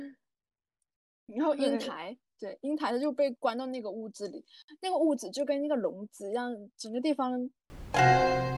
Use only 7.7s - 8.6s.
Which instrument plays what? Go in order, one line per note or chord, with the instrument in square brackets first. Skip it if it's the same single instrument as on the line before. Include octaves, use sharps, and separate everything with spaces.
[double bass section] C3 F3 [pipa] F#4 F5 G#5 [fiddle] C5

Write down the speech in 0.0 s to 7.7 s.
然后英台，对，英台他就被关到那个屋子里，那个屋子就跟那个笼子一样，整个地方